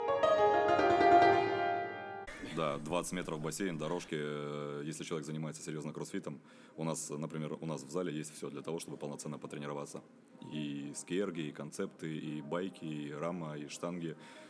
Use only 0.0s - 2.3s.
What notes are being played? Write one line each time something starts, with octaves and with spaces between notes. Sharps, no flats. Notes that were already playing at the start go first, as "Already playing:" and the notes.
Already playing: G#4 A#4
C#5
D#5
G#4
F4
F4
G4
F4
G4
F4
G4
F4